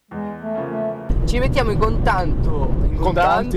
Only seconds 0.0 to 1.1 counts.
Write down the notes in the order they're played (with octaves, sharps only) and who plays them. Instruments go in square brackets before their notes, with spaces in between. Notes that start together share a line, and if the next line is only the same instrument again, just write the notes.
[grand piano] E2 [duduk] G#3
[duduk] A3
[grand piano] C#3 F3 A#3 C#4
[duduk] A3